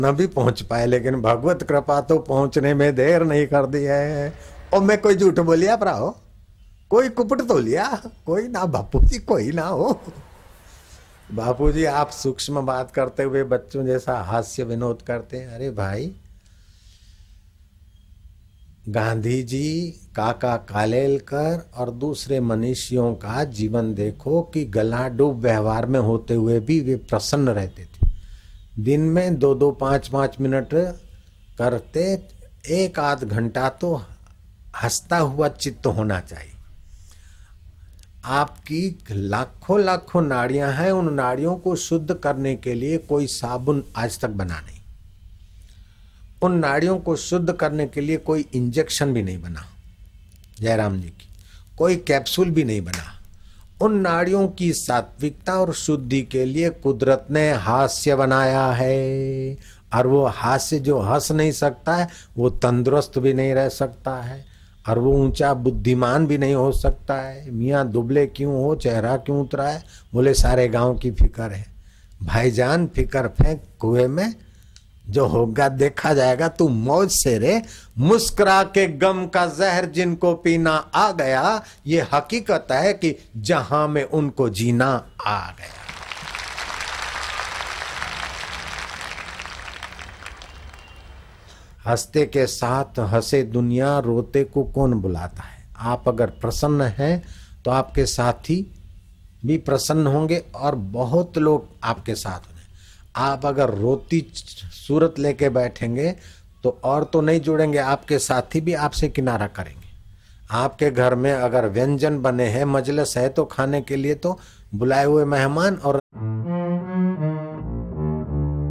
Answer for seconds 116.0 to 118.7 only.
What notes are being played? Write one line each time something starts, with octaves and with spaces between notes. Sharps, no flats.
A2
F3
F#3
D#3
A#1
D#2
D2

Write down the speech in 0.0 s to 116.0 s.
न भी पहुँच पाए, लेकिन भगवत कृपा तो पहुँचने में देर नहीं कर दी है। और मैं कोई झूठ बोलिया प्राओ कोई कुपट तो लिया? कोई ना बापू जी, कोई ना हो। बापू जी, आप सूक्ष्म बात करते हुए बच्चों जैसा हास्य विनोद करते हैं। अरे भाई गांधी जी काका कालेलकर और दूसरे मनीषियों का जीवन देखो कि गला डूब व्यवहार में होते हुए भी वे प्रसन्न रहते थे। दिन में दो दो पाँच पाँच मिनट करते, एक आध घंटा तो हंसता हुआ चित्त होना चाहिए। आपकी लाखों लाखों नाड़ियाँ हैं, उन नाड़ियों को शुद्ध करने के लिए कोई साबुन आज तक बना नहीं। उन नाड़ियों को शुद्ध करने के लिए कोई इंजेक्शन भी नहीं बना। जयराम जी की। कोई कैप्सूल भी नहीं बना। उन नाड़ियों की सात्विकता और शुद्धि के लिए कुदरत ने हास्य बनाया है। और वो हास्य जो हंस नहीं सकता है, वो तंदुरुस्त भी नहीं रह सकता है। और वो ऊँचा बुद्धिमान भी नहीं हो सकता है। मियाँ दुबले क्यों हो, चेहरा क्यों उतरा है? बोले, सारे गाँव की फ़िक्र है। भाईजान फ़िक्र फेंक कुएँ में जो होगा देखा जाएगा, तू मौज से रे। मुस्कुरा के गम का जहर जिनको पीना आ गया, ये हकीकत है कि जहाँ में उनको जीना आ गया। हँसते के साथ हंसे दुनिया, रोते को कौन बुलाता है? आप अगर प्रसन्न हैं तो आपके साथी भी प्रसन्न होंगे और बहुत लोग आपके साथ आप अगर रोती सूरत लेके बैठेंगे तो और तो नहीं जुड़ेंगे, आपके साथी भी आपसे किनारा करेंगे। आपके घर में अगर व्यंजन बने हैं, मजलस है तो खाने के लिए तो बुलाए हुए मेहमान और